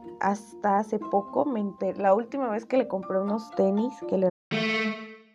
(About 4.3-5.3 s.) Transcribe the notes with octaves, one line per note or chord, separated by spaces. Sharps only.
A3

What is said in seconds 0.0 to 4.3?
hasta hace poco me enteré, la última vez que le compré unos tenis, que le